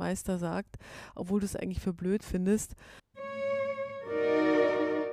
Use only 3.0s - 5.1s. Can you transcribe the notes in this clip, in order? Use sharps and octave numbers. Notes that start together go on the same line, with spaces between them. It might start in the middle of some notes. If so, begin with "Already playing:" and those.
C#5
D#4 F#4 A#4 D5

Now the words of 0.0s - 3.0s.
Meister sagt, obwohl du es eigentlich für blöd findest,